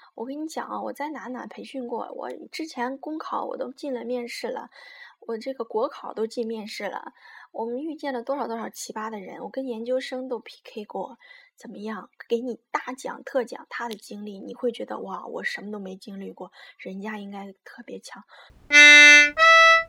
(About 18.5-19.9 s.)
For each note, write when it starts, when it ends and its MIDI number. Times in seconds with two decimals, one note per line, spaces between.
18.73 19.23 62
19.38 19.76 76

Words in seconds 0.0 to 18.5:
我跟你讲啊，我在哪哪培训过，我之前公考我都进了面试了，我这个国考都进面试了，我们遇见了多少多少奇葩的人，我跟研究生都 PK 过，怎么样？给你大讲特讲他的经历，你会觉得哇，我什么都没经历过，人家应该特别强，